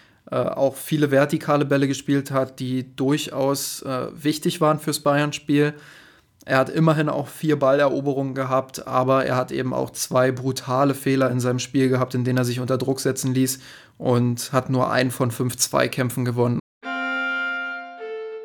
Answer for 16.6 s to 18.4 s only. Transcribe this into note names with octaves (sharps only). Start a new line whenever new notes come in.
C4 F5
A4